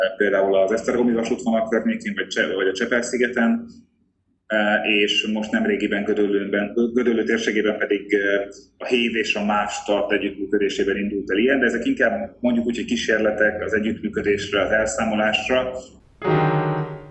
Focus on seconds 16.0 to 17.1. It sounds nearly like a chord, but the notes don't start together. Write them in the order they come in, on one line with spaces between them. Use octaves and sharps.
G#4 F#3 D#3 G4 D3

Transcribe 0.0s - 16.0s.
például az Esztergomi vasútvonal környékén, vagy, vagy a Csepel-szigeten, és most nem régiben Gödöllőben, Gödöllő térségében pedig a HÉV és a MÁS tart együttműködésében indult el ilyen, de ezek inkább mondjuk úgy, hogy kísérletek az együttműködésre, az elszámolásra.